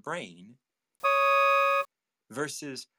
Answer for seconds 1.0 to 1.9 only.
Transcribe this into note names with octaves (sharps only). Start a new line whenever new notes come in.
C#5 D#6